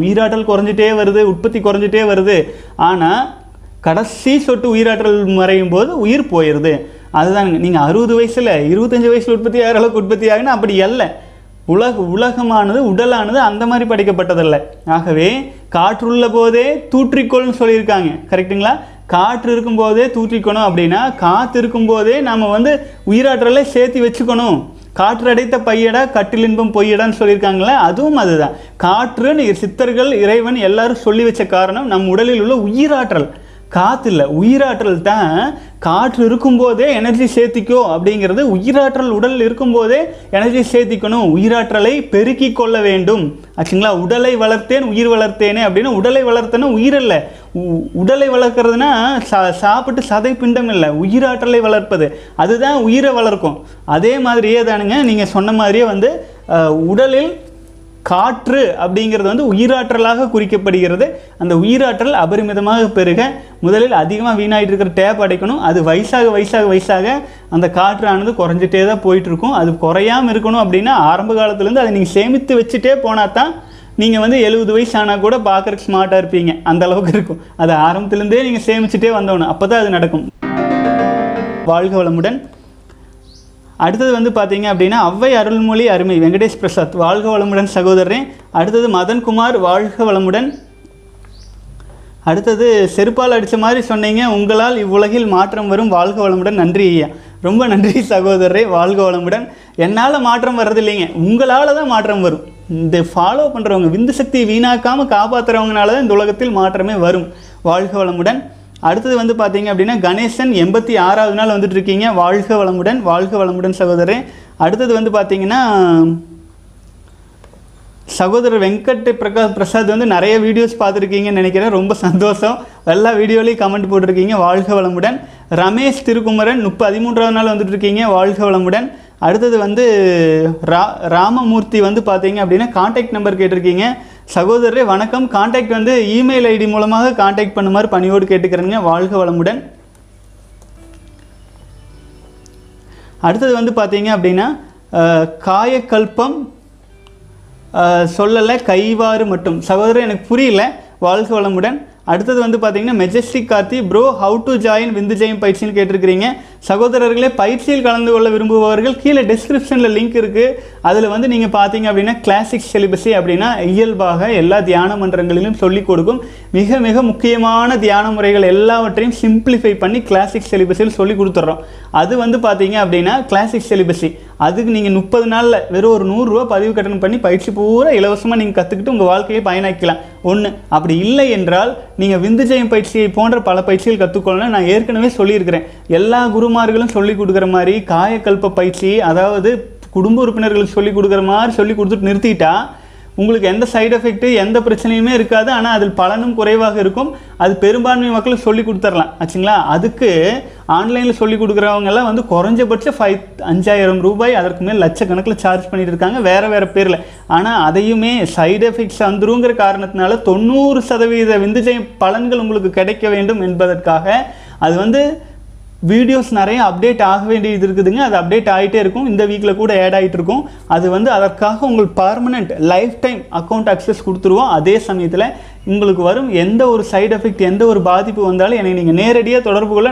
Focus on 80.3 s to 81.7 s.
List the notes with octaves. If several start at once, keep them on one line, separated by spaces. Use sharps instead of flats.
C2 C3 D#3 D#4 G4
D4 F4
C4 D#4
A#3 D4
G3 A#3
A3
G3 A#3